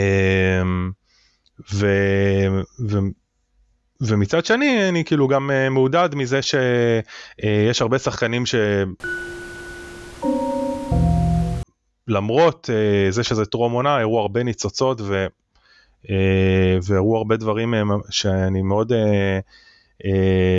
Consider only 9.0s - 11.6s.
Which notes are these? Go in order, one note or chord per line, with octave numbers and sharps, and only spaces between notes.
F4 F#6
B3 C4 D4 C5 C#5 A#5
A1 D#2 B2 E3 B4 F5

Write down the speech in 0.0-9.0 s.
ו, ו, ומצד שני אני כאילו גם מעודד מזה שיש הרבה שחקנים ש...